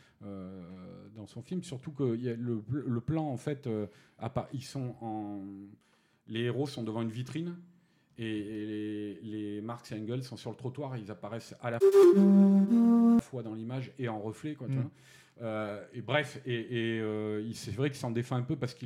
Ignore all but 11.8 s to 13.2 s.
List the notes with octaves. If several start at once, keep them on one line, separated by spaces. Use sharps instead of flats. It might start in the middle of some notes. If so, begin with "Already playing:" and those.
G4
G4
F4
G3
A#3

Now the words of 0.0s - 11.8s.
euh, dans son film, surtout que il y a le, le plan, en fait, euh, ils sont en... les héros sont devant une vitrine, et, et les, les Marx et Engels sont sur le trottoir, ils apparaissent à la